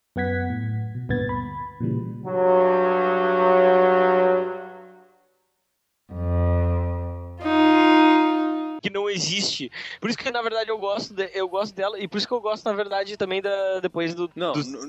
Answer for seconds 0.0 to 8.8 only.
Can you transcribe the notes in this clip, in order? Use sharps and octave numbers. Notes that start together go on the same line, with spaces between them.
F#2 B3 F#5 G#6 B6
A2
B2
D2 G2 A#2 B3 G#6 A6
B5
A#2 C#3 E3 G3
G2 F#3
F2
D#4 F4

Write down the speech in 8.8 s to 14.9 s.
que não existe. Por isso que, na verdade, eu gosto, de- eu gosto dela. E por isso que eu gosto, na verdade, também da, depois do, Não, dos no-